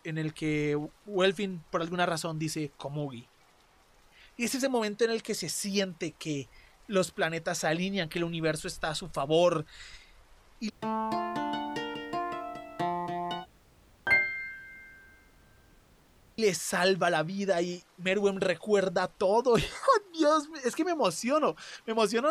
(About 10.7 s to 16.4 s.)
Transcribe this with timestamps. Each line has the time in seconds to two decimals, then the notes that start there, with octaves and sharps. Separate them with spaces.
10.82 A3
11.12 F4
11.36 D4
11.53 F#5
11.76 A#4
11.95 A#4
12.13 F4
12.32 E5
12.55 E5
12.79 F3
13.08 F3
13.31 F#5
14.07 G6 C7